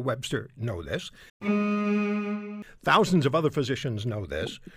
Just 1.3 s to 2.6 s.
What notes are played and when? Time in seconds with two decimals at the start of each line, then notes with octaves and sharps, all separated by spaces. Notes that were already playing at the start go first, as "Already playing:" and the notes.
1.43 G#3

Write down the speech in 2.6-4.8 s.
Thousands of other physicians know this.